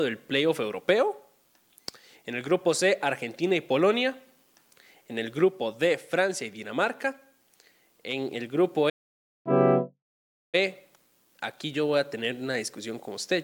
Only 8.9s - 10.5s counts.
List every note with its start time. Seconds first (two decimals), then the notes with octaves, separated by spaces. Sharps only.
9.47 C#3 F#3 B3 E4 G4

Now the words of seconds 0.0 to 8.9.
del playoff europeo, en el grupo C, Argentina y Polonia, en el grupo D, Francia y Dinamarca, en el grupo